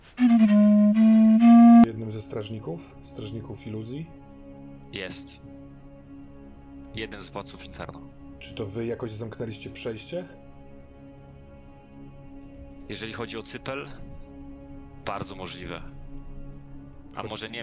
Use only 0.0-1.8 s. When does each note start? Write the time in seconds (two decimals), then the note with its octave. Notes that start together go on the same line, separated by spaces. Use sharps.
0.19 B3
0.28 A#3
0.39 A3
0.47 G#3
0.94 A3
1.39 A#3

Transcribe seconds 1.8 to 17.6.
jednym ze strażników, strażników iluzji. Jest. Jeden z władców Inferno. Czy to wy jakoś zamknęliście przejście? Jeżeli chodzi o Cypel, bardzo możliwe. A może nie